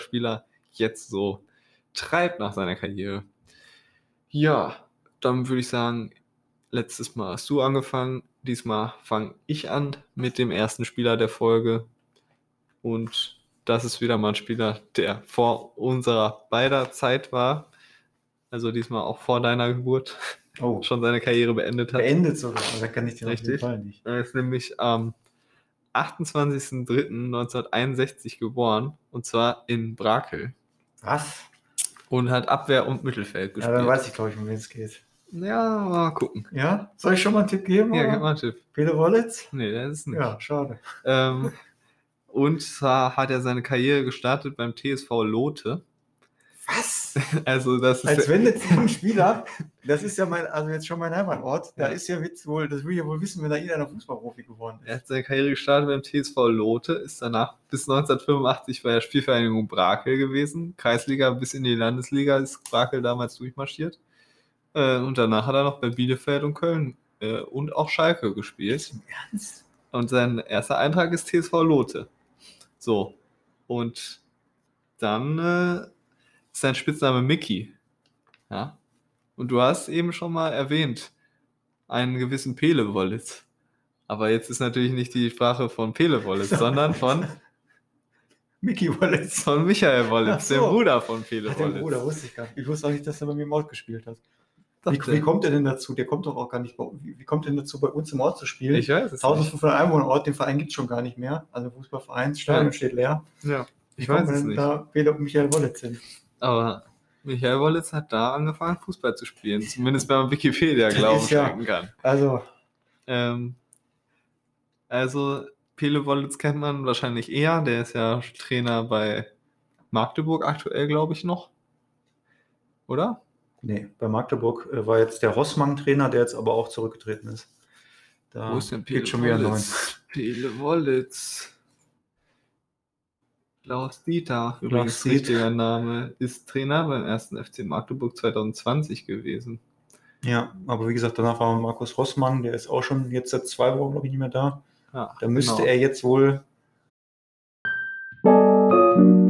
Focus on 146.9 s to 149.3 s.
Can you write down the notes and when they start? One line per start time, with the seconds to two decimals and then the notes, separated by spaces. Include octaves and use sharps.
147.65 G6
148.24 G3 B3 A4 D5 D#5 G#5
148.71 F4 C#5 D#6
148.95 F#3 A#3 D4